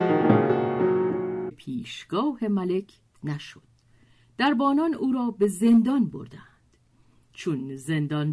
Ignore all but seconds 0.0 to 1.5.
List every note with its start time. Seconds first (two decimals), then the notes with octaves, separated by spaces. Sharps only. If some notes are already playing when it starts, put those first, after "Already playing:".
Already playing: F3 G#3 F#4
0.09 D#3
0.20 A#2 D#3
0.29 C#3
0.50 F#4
0.80 F#3
1.10 F#3